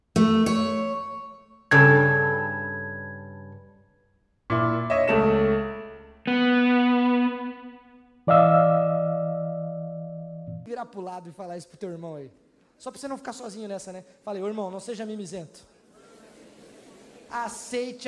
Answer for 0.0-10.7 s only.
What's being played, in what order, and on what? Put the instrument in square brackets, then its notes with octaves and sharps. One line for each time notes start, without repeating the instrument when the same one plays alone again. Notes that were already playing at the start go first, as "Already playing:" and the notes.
[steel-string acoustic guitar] A3
C#5
[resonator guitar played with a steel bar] G2 C#3 A4 [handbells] G#6
[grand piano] A#2 E4
C#5 D#5 E5
C#2 A3 E7
[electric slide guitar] B3
[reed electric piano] E3 D5 D#5 F5 E6